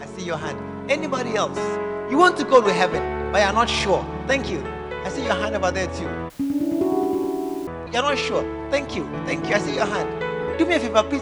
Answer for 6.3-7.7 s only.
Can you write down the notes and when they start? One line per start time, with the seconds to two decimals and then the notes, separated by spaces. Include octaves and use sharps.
6.40 C#4
6.50 D4
6.61 E4
6.71 E4
6.81 F#4
6.92 G4
7.03 F#4
7.13 F#4
7.23 F#4